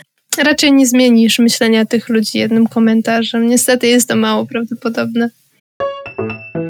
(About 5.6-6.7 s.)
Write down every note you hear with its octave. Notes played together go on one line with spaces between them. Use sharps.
C#5
E7
A2
E7
E3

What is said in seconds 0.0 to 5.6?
Raczej nie zmienisz myślenia tych ludzi jednym komentarzem. Niestety jest to mało prawdopodobne.